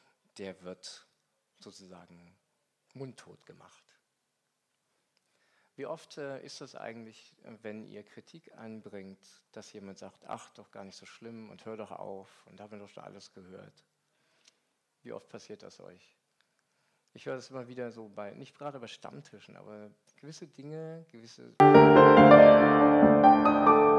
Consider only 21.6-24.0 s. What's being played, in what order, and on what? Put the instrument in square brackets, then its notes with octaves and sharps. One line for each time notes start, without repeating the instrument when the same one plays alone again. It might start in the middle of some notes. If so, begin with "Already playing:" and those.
Already playing: [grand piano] D3 G4
D2 A#4
D3 C5
D2 F5
D5
D4 D#5
D3
D4
D2
D4 G5
D4 D#6
A3 D6